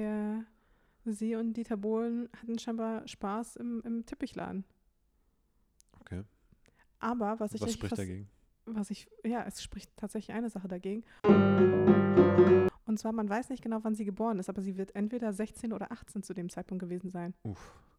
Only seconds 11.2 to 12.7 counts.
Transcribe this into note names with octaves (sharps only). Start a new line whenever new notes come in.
G#3
G#1 F3 G3
F#3
G#1
F3 G3
G2 F3
F3
F#3